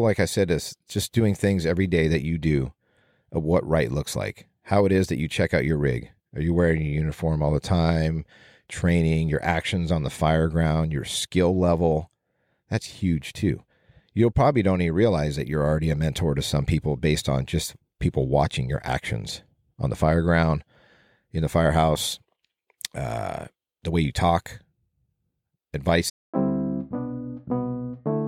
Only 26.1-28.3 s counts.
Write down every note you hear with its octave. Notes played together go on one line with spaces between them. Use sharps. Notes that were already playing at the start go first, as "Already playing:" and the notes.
D2 D3 G3 C4 E4
C2 B2 B3 D4
C2 B2 B3
D3 A3 E4